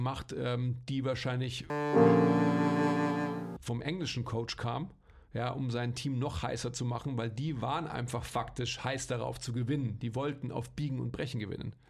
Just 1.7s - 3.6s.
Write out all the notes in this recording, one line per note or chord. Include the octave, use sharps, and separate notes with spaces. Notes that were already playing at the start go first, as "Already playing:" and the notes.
Already playing: D3
A#2 F3 A#3 C#4 G4